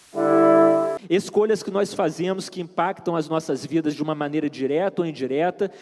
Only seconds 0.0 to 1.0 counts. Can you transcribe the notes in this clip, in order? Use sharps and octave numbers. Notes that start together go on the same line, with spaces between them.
D3 G3 E4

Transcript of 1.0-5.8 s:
Escolhas que nós fazemos que impactam as nossas vidas de uma maneira direta ou indireta,